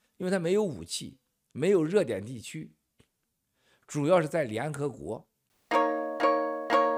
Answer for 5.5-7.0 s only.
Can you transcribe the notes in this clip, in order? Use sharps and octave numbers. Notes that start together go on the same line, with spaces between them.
A#3 D#4 A#4 C#5
A#3 D#4 A#4 C#5
A#3 D#4 A#4 C#5